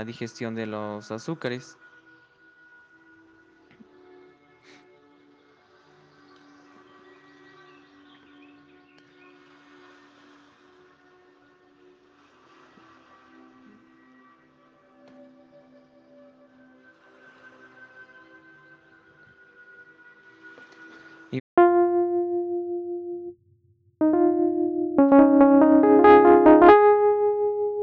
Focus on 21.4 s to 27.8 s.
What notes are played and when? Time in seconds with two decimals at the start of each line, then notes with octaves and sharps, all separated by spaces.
21.58 F4
24.01 D#4
24.13 F4
24.98 C#4
25.12 C#4
25.19 D#4
25.41 C#4
25.61 D#4
25.83 G#4
25.99 F4
26.04 G#4
26.25 F4
26.46 D#4
26.62 F4
26.69 G#4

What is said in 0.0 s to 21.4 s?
digestión de los azúcares. Y